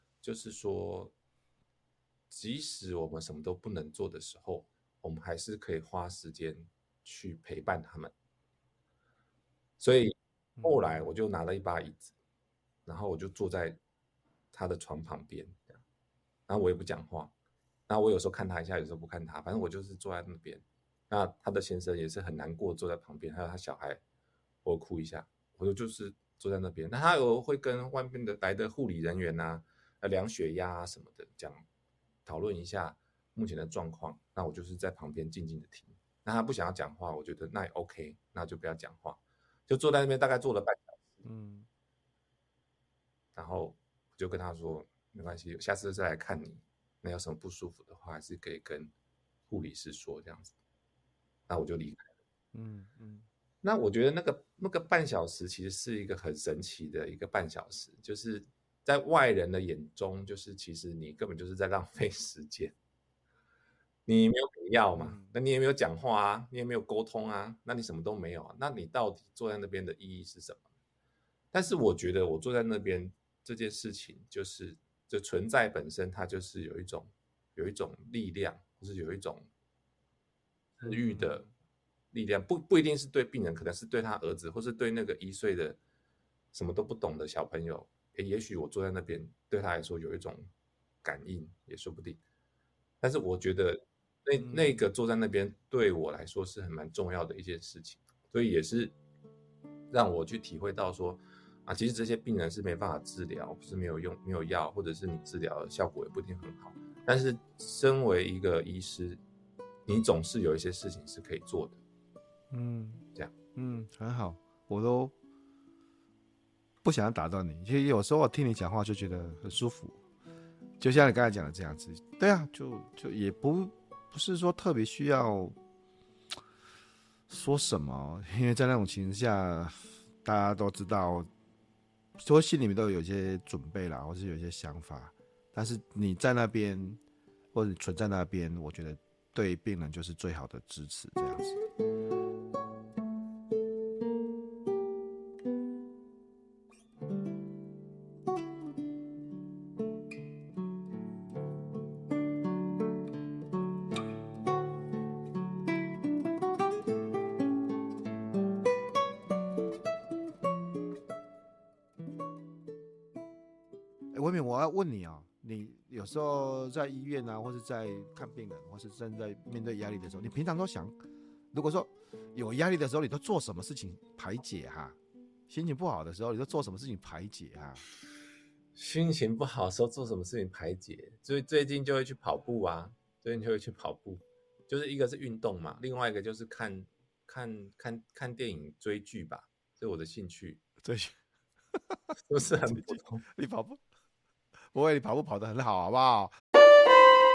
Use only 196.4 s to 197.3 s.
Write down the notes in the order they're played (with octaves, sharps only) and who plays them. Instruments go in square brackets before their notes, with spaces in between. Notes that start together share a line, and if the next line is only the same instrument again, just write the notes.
[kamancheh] D5
C5 B5